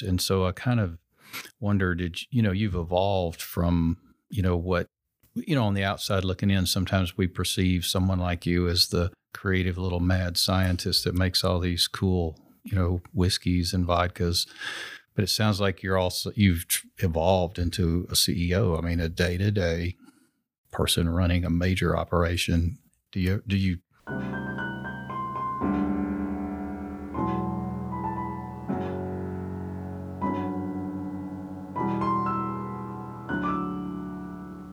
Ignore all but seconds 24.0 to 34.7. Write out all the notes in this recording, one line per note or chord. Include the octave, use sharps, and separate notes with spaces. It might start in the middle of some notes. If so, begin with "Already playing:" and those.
D2 C3 G3 F#6
G6
G6
F#6
G6
C6
C6
E1 D2 D3 G3
E1 E2 B2 F#3 C6
B5
A5
B5
F#1 F#2 F#3
G1 F#2 D3 F#3 B5
E2 B2 G3 B5
C6
E6
D2 D3 F#3 F#6
D6
E6